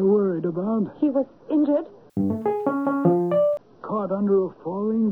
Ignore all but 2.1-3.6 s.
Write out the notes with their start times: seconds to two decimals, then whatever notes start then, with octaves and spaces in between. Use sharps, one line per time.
2.17 G2
2.30 A3
2.46 G#4
2.67 C#4
2.87 C#4
3.05 F3
3.31 D5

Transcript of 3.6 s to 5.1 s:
Caught under a falling